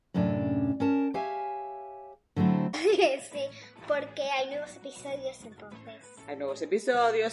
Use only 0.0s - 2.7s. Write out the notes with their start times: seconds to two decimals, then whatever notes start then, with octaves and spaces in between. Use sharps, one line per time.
0.14 F#2 A2 C3 C#4 D4
0.80 C#4 A#4 A5
1.14 G4 C#5 E5 F5 G#5
2.36 D3 F#3 A3 C4 E4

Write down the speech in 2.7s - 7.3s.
sí, porque hay nuevos episodios entonces. Hay nuevos episodios,